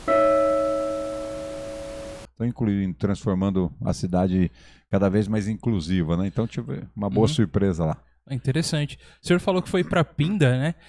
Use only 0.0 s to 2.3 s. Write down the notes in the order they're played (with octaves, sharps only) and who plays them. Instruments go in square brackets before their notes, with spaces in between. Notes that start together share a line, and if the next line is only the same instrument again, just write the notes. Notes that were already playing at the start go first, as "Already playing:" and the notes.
[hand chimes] D#4 C#5 E5 E6 B6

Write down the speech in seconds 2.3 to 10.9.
incluindo, transformando a cidade cada vez mais inclusiva, né? Então tive uma boa Uhum. surpresa lá. É Interessante. O senhor falou que foi pra Pinda, né?